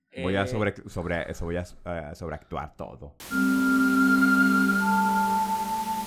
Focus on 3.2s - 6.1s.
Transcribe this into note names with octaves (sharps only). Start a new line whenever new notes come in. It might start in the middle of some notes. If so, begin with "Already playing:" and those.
G3 A3 C4 F6
A5